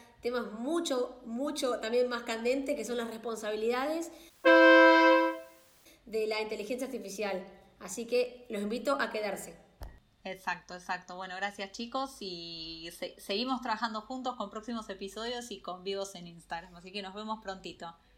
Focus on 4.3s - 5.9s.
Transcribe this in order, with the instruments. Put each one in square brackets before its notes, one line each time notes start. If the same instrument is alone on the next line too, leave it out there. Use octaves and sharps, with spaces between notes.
[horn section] E4 C5